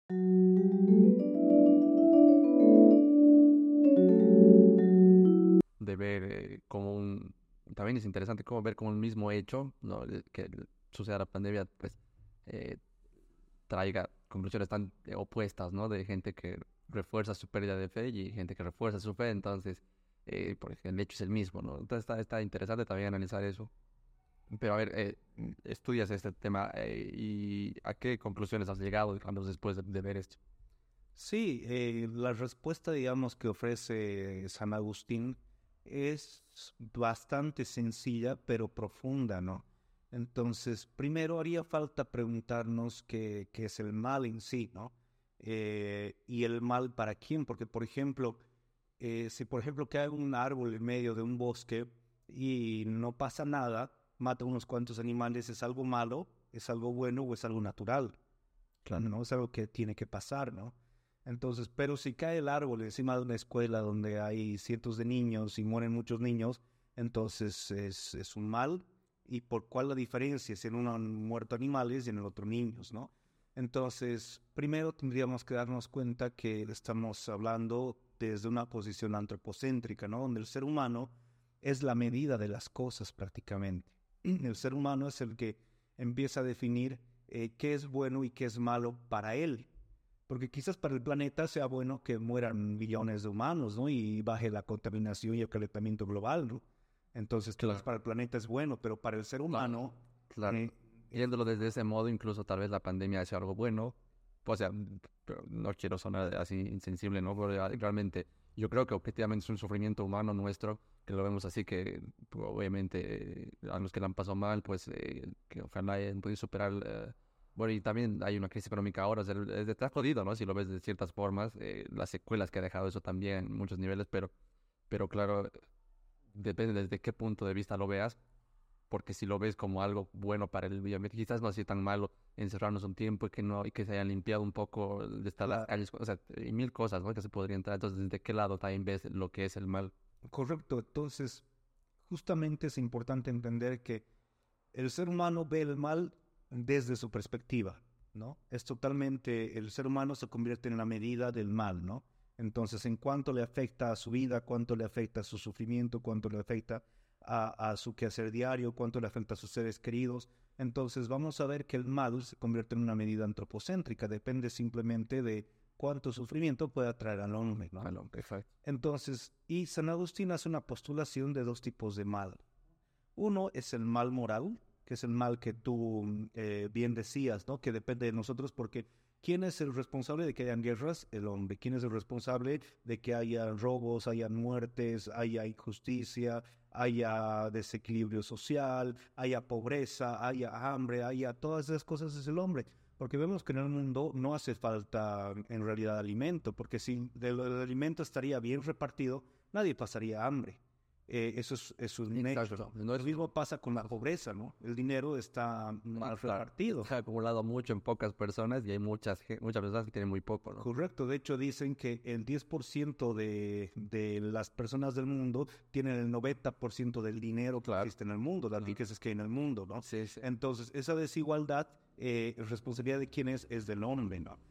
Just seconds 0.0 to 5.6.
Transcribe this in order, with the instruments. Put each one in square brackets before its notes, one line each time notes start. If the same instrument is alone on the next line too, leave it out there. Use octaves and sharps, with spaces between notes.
[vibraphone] F#3 F#4
G3 G4
G3 G4
A3 A4
B3 B4
D4 D5
E4 E5
D4 D5
D4 D5
E4 E5
E4 E5
D4 D5
C#4 C#5
B3 B4
A3 A4
E4 E5
D4 D5
C#4 C#5
F#3 F#4
A3 A4
G3 G4
F#3 F#4
E4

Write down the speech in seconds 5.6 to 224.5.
de ver eh, como un... También es interesante como ver como un mismo hecho, ¿no? Que suceda la pandemia, pues, eh, traiga conclusiones tan opuestas, ¿no? De gente que refuerza su pérdida de fe y gente que refuerza su fe, entonces, eh, porque el hecho es el mismo, ¿no? Entonces está, está interesante también analizar eso. Pero a ver, eh, estudias este tema eh, y ¿a qué conclusiones has llegado, digamos, después de, ver esto? Sí, eh, la respuesta, digamos, que ofrece San Agustín es bastante sencilla, pero profunda, ¿no? Entonces, primero haría falta preguntarnos qué, qué es el mal en sí, ¿no? y el mal para quién, porque, por ejemplo, si por ejemplo cae un árbol en medio de un bosque y no pasa nada, mata unos cuantos animales es algo malo, es algo bueno o es algo natural. Claro. ¿no? Es algo que tiene que pasar, ¿no? Entonces, pero si cae el árbol encima de una escuela donde hay cientos de niños y mueren muchos niños, entonces es, es un mal ¿Y por cuál la diferencia si en uno han muerto animales y en el otro niños, no? Entonces, primero tendríamos que darnos cuenta que estamos hablando desde una posición antropocéntrica, ¿no? Donde el ser humano es la medida de las cosas prácticamente. El ser humano es el que empieza a definir eh, qué es bueno y qué es malo para él. Porque quizás para el planeta sea bueno que mueran millones de humanos, ¿no? Y baje la contaminación y el calentamiento global, ¿no? Entonces, claro. para el planeta es bueno, pero para el ser humano... Claro. Eh, Yéndolo desde ese modo, incluso tal vez la pandemia sea algo bueno. O sea, no quiero sonar así insensible, ¿no? Pero realmente yo creo que objetivamente es un sufrimiento humano nuestro, que lo vemos así, que pues, obviamente a los que le han pasado mal, pues eh, que ojalá hayan podido superar... Eh, bueno, y también hay una crisis económica ahora, es de, jodido, ¿no? Si lo ves de ciertas formas, eh, las secuelas que ha dejado eso también en muchos niveles, pero, pero claro, depende desde qué punto de vista lo veas, porque si lo ves como algo bueno para el medio quizás no sea tan malo encerrarnos un tiempo y que no y que se hayan limpiado un poco de estar las calles, o sea, y mil cosas ¿no? que se podrían entrar. Entonces, ¿desde qué lado también ves lo que es el mal? Correcto. Entonces, justamente es importante entender que el ser humano ve el mal desde su perspectiva, ¿no? Es totalmente, el ser humano se convierte en la medida del mal, ¿no? Entonces, en cuánto le afecta a su vida, cuánto le afecta a su sufrimiento, cuánto le afecta a, su quehacer diario, cuánto le afecta a sus seres queridos. Entonces, vamos a ver que el mal se convierte en una medida antropocéntrica, depende simplemente de cuánto sufrimiento puede atraer al hombre, ¿no? Al hombre, Entonces, y San Agustín hace una postulación de dos tipos de mal. Uno es el mal moral, que es el mal que tú eh, bien decías, ¿no? Que depende de nosotros porque ¿Quién es el responsable de que hayan guerras? El hombre. ¿Quién es el responsable de que haya robos, haya muertes, haya injusticia, haya desequilibrio social, haya pobreza, haya hambre, haya todas esas cosas? Es el hombre. Porque vemos que en el mundo no hace falta en realidad alimento, porque si el alimento estaría bien repartido, nadie pasaría hambre. Eh, eso es, eso es No Lo mismo pasa con la pobreza, ¿no? El dinero está mal repartido. Se ha acumulado mucho en pocas personas y hay muchas, muchas personas que tienen muy poco, ¿no? Correcto. De hecho, dicen que el 10% de, de las personas del mundo tienen el 90% del dinero que existe en el mundo, las riquezas que hay en el mundo, ¿no? Sí, sí. Entonces, esa desigualdad, eh, responsabilidad de quién es, es del hombre, ¿no?